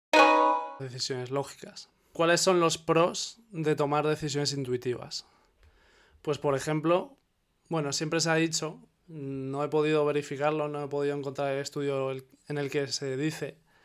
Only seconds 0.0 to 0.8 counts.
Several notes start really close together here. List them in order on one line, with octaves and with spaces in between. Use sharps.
D#4 B4 C#4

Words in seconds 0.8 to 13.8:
decisiones lógicas. ¿Cuáles son los pros de tomar decisiones intuitivas? Pues por ejemplo, bueno, siempre se ha dicho, no he podido verificarlo, no he podido encontrar el estudio en el que se dice,